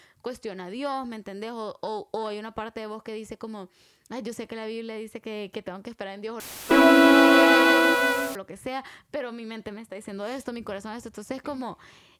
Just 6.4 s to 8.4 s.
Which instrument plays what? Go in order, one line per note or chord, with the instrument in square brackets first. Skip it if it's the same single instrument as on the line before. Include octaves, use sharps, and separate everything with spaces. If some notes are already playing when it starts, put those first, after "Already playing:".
[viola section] C4 C#4 E5 [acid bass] E4 [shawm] B4